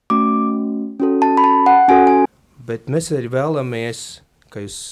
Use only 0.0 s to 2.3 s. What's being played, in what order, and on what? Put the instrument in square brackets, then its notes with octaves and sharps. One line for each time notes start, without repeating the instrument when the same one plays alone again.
[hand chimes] A3 C#4 F#4 D6
C#4 F#4 A4
A5
B5
A5
F#5
C#4 F#4 A4 G#5
G#5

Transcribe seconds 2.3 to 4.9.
bet mēs arī vēlamies, ka jūs